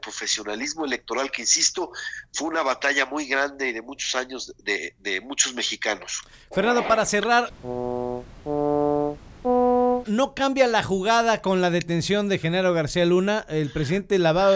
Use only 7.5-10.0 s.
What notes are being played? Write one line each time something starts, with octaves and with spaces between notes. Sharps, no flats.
B2
D3
B3